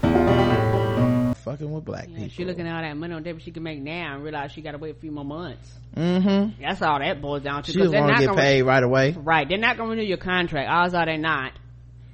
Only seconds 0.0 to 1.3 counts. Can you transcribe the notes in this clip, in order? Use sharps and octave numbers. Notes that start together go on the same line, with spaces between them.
E2 E4
F4
B2 G3
G4
A2
G3
B2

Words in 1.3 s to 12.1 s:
fucking with black Yeah, people. she looking at all that money on there, she can make now and realize she gotta wait a few more months. Mm-hmm. That's all that boils down to. She 'cause just they're want to get gonna- paid right away. Right. They're not gonna renew your contract. Odds are they not.